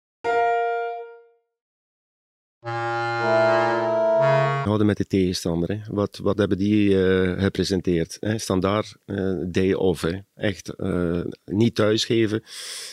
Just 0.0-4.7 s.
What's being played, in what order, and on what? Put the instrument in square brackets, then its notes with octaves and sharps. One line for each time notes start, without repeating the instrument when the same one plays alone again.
[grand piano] A#4 F5
[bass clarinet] A#2
[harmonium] A3 E4 A#4
[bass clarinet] C#3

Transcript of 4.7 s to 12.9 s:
houden met de tegenstander. Hè. Wat, wat hebben die eh, gepresenteerd? Hè? Standaard eh, day off. Hè. Echt eh, niet thuisgeven